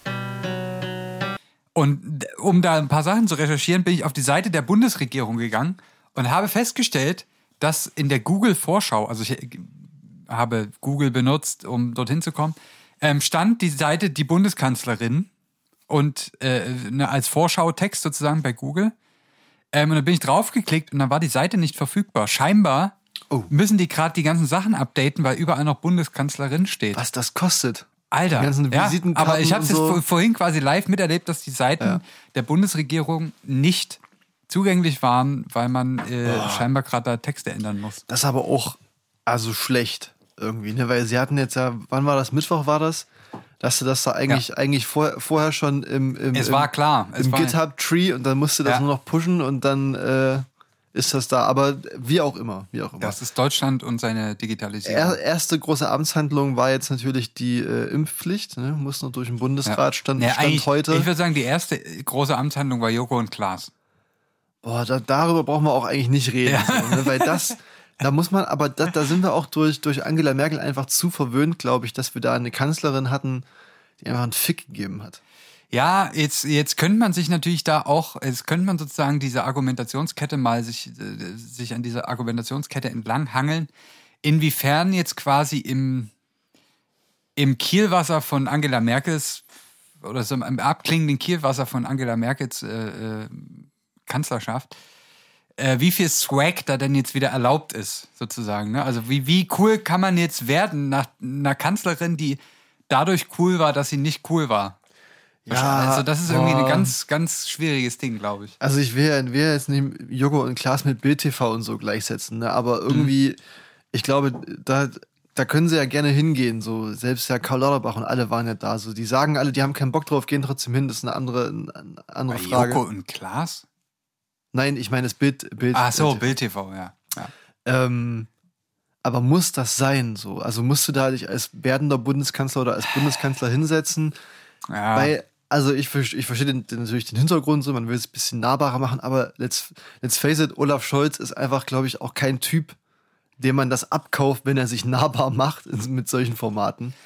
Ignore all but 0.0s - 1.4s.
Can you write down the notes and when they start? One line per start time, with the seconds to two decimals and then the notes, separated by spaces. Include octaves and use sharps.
0.05 B2 G3
0.43 F#3
0.82 F#3
1.21 G3